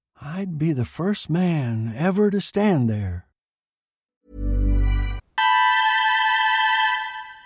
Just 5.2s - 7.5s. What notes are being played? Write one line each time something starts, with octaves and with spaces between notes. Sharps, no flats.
A5 B5 G6